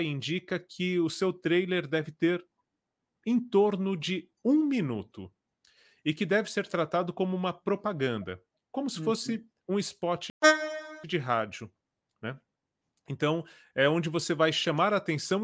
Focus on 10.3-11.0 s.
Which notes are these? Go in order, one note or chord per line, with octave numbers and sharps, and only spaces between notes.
D#4